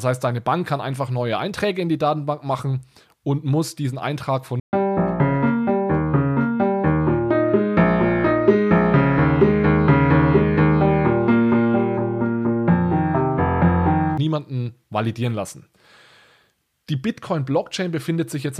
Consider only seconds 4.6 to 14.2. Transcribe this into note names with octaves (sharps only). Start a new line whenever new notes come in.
G3
A#1
C#3
A#3
G3
D#2
C#3
A#3
G3
D#2
A#2
D#4
G#3
A#1
A#2
D#4
G#3
A#1
C#3
D#2
G#3
D#2
C#3
D#2
G#3
D#2
G3
A#2
A#3
A#2
G3
A#2
A#3
A#2
F2
D#3
C3
F1
F2
D#3